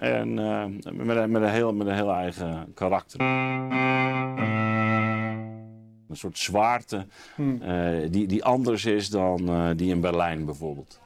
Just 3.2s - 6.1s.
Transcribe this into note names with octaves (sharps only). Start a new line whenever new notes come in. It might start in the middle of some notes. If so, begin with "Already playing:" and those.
Already playing: C3
C3
A2